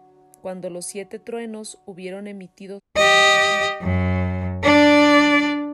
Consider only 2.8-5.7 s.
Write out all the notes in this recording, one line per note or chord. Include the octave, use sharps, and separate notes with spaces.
G4 D#5
F#2
D4 D5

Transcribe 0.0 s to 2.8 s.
Cuando los siete truenos hubieron emitido